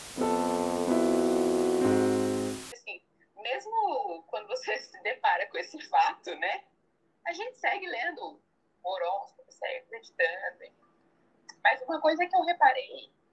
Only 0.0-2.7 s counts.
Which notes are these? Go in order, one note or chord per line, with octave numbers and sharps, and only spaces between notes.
F2 B3 A4
B3 E4 F#4
G#2 C4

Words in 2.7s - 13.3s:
assim, mesmo quando você se depara com esse fato, né? A gente segue lendo horóscopo, segue acreditando. Mas uma coisa que eu reparei